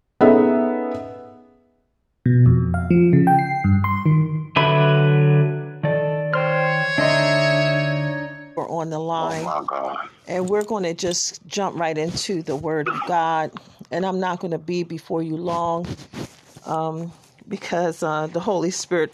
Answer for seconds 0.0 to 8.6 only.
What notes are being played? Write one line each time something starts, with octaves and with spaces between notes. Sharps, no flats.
B3 C#4 D#4 G#4 A4 E5
B2
F2
F5
F3
C#3
G5
C7
G2
C6
D#3
D3 F#3 B4 E5 B5
D#3 A4 D5
C5 C#5 G5 C6 F6
D2 D4 D#4 D#5 E5 C6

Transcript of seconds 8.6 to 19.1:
are on the line. Oh, my God. And we're going to just jump right into the Word of God. And I'm not going to be before you long um, because uh, the Holy Spirit